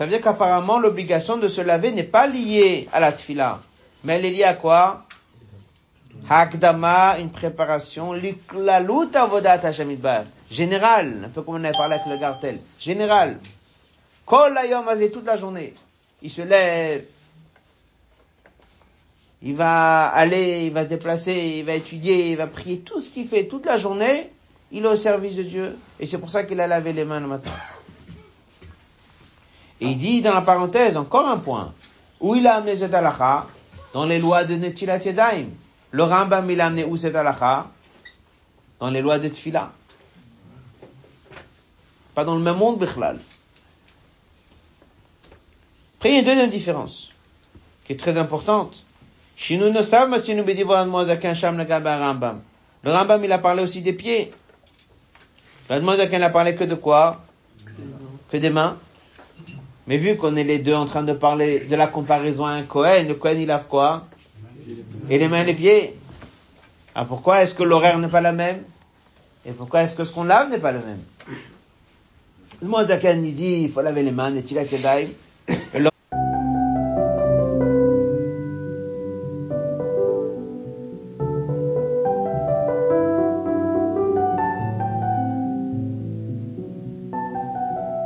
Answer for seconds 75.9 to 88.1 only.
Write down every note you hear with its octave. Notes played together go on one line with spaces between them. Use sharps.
C2 F#5
G5
C3
F#5
C2
E5
F#3 D5
D5
C2
C5
C3
B4
G2
D3
G2
F#3
G2
D3
B2 D5
F#3 B4
G4
D4 A4
B3
B2
F#3
D2 A4
D3 B4
B3 B4
G3 G5
E5
D2
D5
D3
B4
G2 E4
F#3 F#4
G2 E4
A3 F#4
G4
G2
F#5
F#3
A5
A2
G5
E3
F#5
C4
G3
A2
E3
B2
F#3
B2
B3 A5
G5
B2
F#5
F#3
E5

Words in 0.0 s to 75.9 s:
veut dire qu'apparemment l'obligation de se laver n'est pas liée à la tfila, mais elle est liée à quoi? Hakdama, une préparation, l'iklalut avodat. Général, un peu comme on avait parlé avec le gartel. Général. Kol ayom toute la journée. Il se lève. Il va aller, il va se déplacer, il va étudier, il va prier, tout ce qu'il fait toute la journée, il est au service de Dieu. Et c'est pour ça qu'il a lavé les mains le matin. Et il dit dans la parenthèse encore un point. Où il a amené cette halakha? Dans les lois de Netilat Yadayim. Le Rambam, il a amené où cette Dans les lois de Tfila. Pas dans le même monde, Bichlal. Après, il y a une deuxième différence, qui est très importante. Le Rambam, il a parlé aussi des pieds. La demande qu'il a parlé que de quoi? Que des mains. Mais vu qu'on est les deux en train de parler de la comparaison à un Cohen, le Cohen il lave quoi? Et les mains et les pieds. Alors pourquoi est-ce que l'horaire n'est pas la même? Et pourquoi est-ce que ce qu'on lave n'est pas le même? Le Mozakan il dit il faut laver les mains, et le